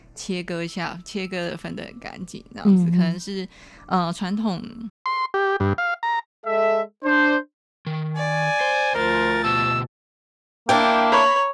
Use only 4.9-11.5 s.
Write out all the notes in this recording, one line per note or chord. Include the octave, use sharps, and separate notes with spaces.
C6
G4
G2
F5
A#5
G#3 A4 E5
D4 C5
D#3
D5 G#5
C5
D2 F3 A#4 A6
B2 G4 A5 E6
A#3 D4 E4 G5
C#5 A#5 B5